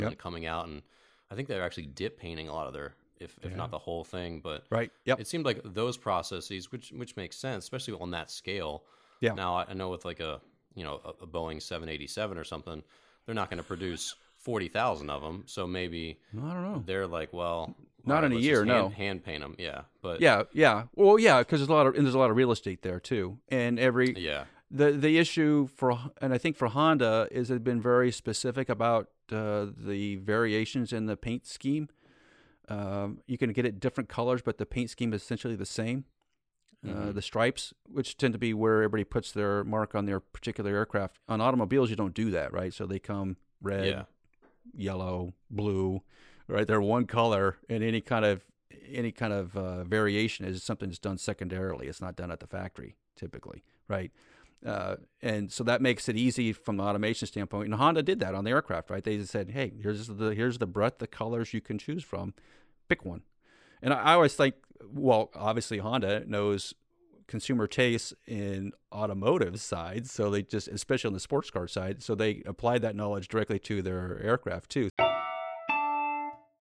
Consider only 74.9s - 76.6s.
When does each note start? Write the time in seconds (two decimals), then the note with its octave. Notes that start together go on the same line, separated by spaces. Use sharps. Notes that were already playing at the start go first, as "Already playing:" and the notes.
74.99 E5 F#5 A#5 D6
75.69 D4 A5 D6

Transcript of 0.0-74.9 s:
and then coming out and I think they're actually dip painting a lot of their, if, if yeah. not the whole thing, but right. Yep. It seemed like those processes, which which makes sense, especially on that scale. Yeah. Now I know with like a you know a, a Boeing 787 or something, they're not going to produce forty thousand of them. So maybe I don't know. They're like, well, not right, in a year, hand, no. Hand paint them, yeah. But yeah, yeah. Well, yeah, because there's a lot of and there's a lot of real estate there too, and every yeah the the issue for and I think for Honda is it's been very specific about uh, the variations in the paint scheme. Um, you can get it different colors, but the paint scheme is essentially the same. Uh, mm-hmm. Uh, the stripes, which tend to be where everybody puts their mark on their particular aircraft. On automobiles, you don't do that, right? So they come red, yeah. yellow, blue, right? They're one color, and any kind of any kind of uh, variation is something that's done secondarily. It's not done at the factory typically, right? Uh, and so that makes it easy from the automation standpoint. And Honda did that on the aircraft, right? They just said, "Hey, here's the here's the breadth of colors you can choose from. Pick one." And I, I always think, well, obviously Honda knows consumer tastes in automotive side, so they just, especially on the sports car side, so they applied that knowledge directly to their aircraft too.